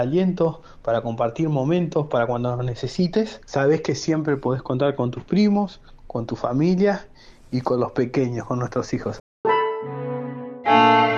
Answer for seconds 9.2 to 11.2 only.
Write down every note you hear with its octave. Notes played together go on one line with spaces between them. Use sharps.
A4 A5 B5
C#3 B3
A#2 A3 A#3 D4 F5 G#5